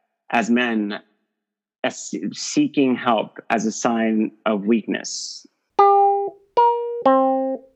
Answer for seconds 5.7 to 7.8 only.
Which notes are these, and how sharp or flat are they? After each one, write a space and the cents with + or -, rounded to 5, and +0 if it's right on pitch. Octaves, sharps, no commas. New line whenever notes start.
G4 +35
A#4 +30
C4 +20